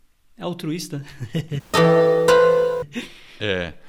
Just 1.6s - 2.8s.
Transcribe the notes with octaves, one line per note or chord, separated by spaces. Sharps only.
E3 G4 A4 D#5
B4 C5 F5 A5 B5